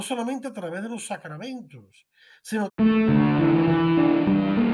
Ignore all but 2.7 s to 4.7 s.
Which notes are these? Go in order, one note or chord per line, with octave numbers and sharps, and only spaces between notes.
A3
D3
E3
E3
D4
G3
A#3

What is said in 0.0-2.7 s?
solamente a través de los sacramentos, sino